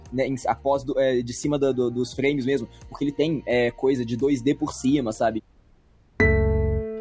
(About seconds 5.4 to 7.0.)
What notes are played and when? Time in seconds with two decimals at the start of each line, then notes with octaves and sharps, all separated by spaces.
6.20 F#1 C#2 A3 B6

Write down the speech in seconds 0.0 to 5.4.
né, em, após do, é, de cima do, do, dos frames mesmo, porque ele tem é, coisa de 2D por cima, sabe?